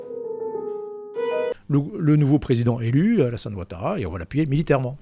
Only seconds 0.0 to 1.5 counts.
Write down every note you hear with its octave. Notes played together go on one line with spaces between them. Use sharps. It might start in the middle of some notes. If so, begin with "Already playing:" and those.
Already playing: G#4 B4
A#4
A4
A4
G#4
A#4 B4
D#5